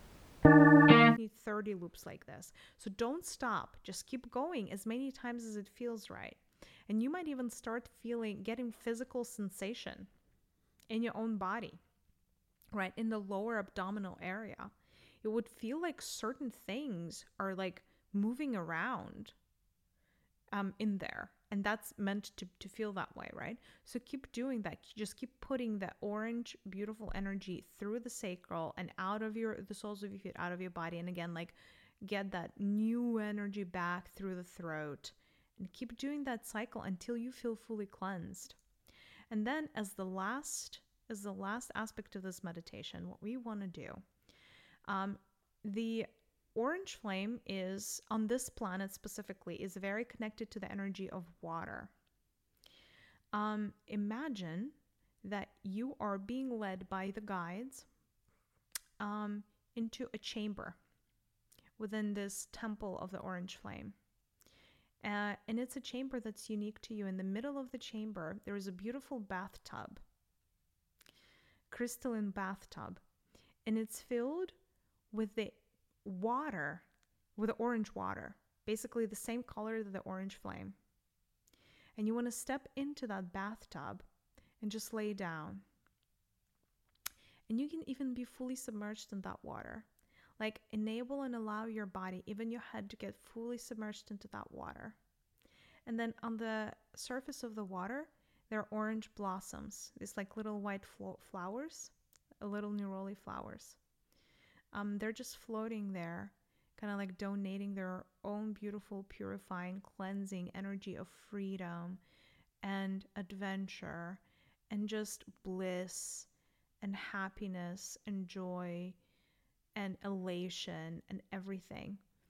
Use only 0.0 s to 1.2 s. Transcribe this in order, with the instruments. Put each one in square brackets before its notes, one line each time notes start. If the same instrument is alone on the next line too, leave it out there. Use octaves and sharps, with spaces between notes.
[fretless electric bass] D#3 [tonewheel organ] D4
[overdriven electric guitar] A#3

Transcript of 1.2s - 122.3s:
need 30 loops like this. So don't stop. Just keep going as many times as it feels right. And you might even start feeling, getting physical sensation in your own body, right? In the lower abdominal area. It would feel like certain things are like moving around um, in there and that's meant to, to feel that way right? So keep doing that. Just keep putting that orange beautiful energy through the sacral and out of your the soles of your feet out of your body. And again like get that new energy back through the throat and keep doing that cycle until you feel fully cleansed. And then as the last as the last aspect of this meditation what we want to do um, the orange flame is on this planet specifically is very connected to the energy of water. Um, imagine that you are being led by the guides um, into a chamber within this temple of the orange flame. Uh, and it's a chamber that's unique to you. In the middle of the chamber there is a beautiful bathtub crystalline bathtub. And it's filled with the water with orange water, basically the same color as the orange flame. And you want to step into that bathtub and just lay down. And you can even be fully submerged in that water. Like enable and allow your body, even your head, to get fully submerged into that water. And then on the surface of the water, there are orange blossoms, these like little white flo- flowers, little neroli flowers um, they're just floating there, kind of like donating their own beautiful, purifying, cleansing energy of freedom and adventure and just bliss and happiness and joy and elation and everything.